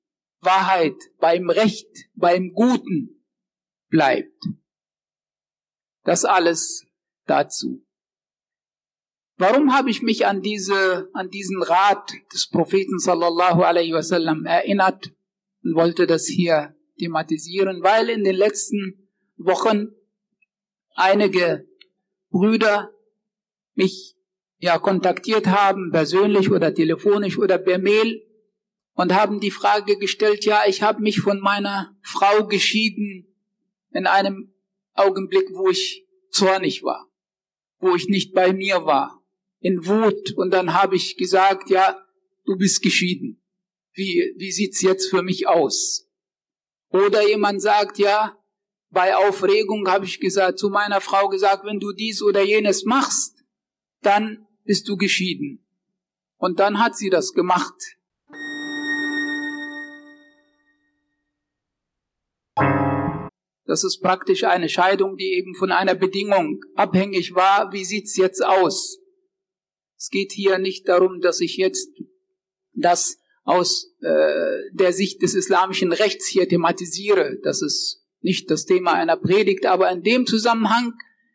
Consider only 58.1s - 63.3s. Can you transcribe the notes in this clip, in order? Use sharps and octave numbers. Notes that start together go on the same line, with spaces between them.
D4 A#6
G2 C#3 D#4 C5 E5 G#5